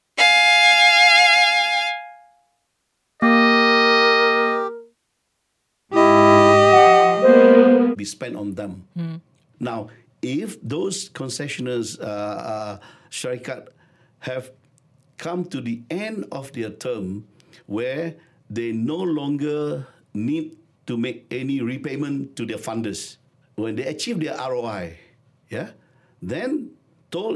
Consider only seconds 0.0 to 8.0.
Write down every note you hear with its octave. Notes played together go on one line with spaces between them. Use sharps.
F5 G#5
A#3 G4 A#4 D#5
G#2 E4 G4 D#5
F3 F#5
G#3 A#3 B3 C5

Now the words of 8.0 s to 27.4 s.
be spent on them. Now, if those concessionaires, uh, uh, Sharikat, have come to the end of their term where they no longer need to make any repayment to their funders, when they achieve their ROI, yeah, then toll